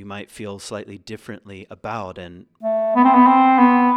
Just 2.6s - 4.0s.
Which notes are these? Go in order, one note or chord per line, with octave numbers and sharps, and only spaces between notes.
A3
B3
C4
B3
C4
B3